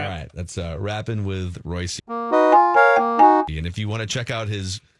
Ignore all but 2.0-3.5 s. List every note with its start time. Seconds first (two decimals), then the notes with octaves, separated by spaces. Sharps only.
2.09 A#3
2.31 D#4 F#4 B4 D#5
2.52 F4 G#5
2.74 A#4 C#5 F5 G#5
2.96 A#3 G5
3.18 D#4 F#4 G#5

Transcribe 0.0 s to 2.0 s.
All right. That's uh, rapping with Royce.